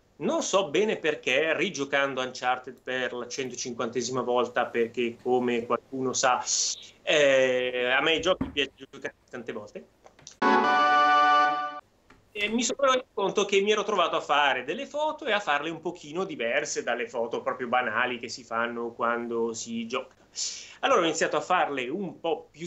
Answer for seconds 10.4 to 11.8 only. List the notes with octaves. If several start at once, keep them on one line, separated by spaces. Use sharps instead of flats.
A3 B3 C#4 F#4 G#4
D4 F#5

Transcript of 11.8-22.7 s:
e mi sono reso conto che mi ero trovato a fare delle foto e a farle un pochino diverse dalle foto proprio banali che si fanno quando si gioca. Allora ho iniziato a farle un po' più